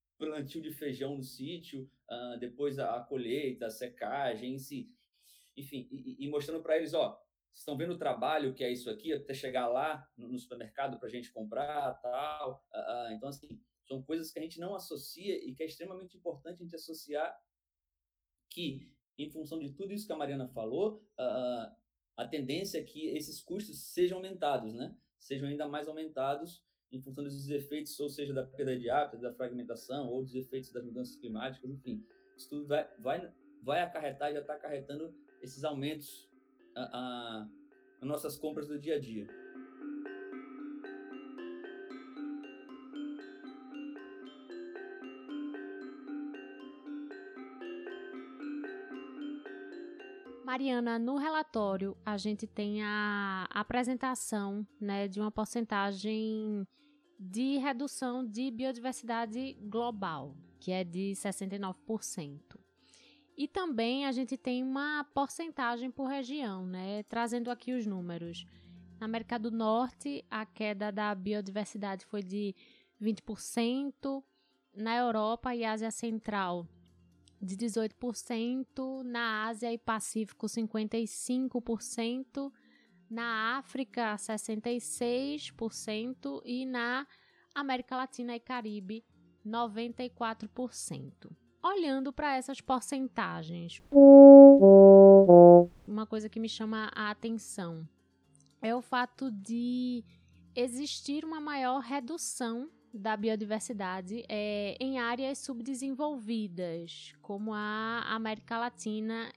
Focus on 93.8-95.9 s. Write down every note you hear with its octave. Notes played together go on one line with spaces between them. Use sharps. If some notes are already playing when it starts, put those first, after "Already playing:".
C#4
G3
F3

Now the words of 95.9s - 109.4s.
uma coisa que me chama a atenção é o fato de existir uma maior redução da biodiversidade é, em áreas subdesenvolvidas, como a América Latina